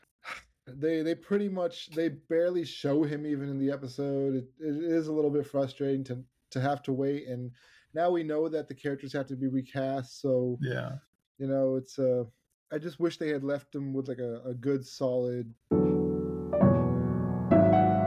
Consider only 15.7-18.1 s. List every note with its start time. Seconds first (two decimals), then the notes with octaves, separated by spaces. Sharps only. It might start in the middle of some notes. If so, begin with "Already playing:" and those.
15.71 E2 D3 F#3 A4
16.53 D5
16.60 F#1 E2 B2 F#3 C#5
17.51 G#1 G#2 F#3 E5
17.73 F#5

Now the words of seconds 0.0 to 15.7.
they they pretty much they barely show him even in the episode. It, it is a little bit frustrating to to have to wait, and now we know that the characters have to be recast. So yeah, you know, it's uh, I just wish they had left him with like a, a good, solid,